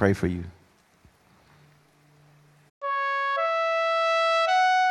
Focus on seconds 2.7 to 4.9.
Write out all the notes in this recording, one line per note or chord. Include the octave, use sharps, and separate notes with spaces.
C#5
E5
F#5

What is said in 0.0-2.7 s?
pray for you.